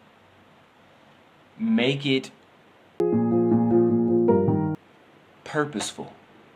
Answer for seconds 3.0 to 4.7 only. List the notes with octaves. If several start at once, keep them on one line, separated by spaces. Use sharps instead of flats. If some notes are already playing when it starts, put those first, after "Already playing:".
Already playing: F3 G#4
A#2
F3
A#2
F3
A#2
F3
G2 A#4
D#3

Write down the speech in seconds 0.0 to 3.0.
make it